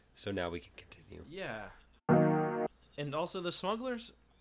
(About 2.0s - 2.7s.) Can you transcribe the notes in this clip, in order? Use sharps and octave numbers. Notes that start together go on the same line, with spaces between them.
D#3 F#3 A#3 D#4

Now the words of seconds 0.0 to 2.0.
So now we can continue. Yeah,